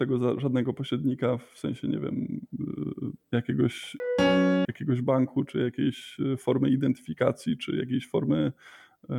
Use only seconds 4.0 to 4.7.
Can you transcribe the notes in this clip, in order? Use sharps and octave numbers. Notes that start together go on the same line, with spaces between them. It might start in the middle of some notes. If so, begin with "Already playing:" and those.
Already playing: B4
F#3 C#4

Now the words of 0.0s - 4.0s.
tego żadnego pośrednika, w sensie, nie wiem, e, jakiegoś,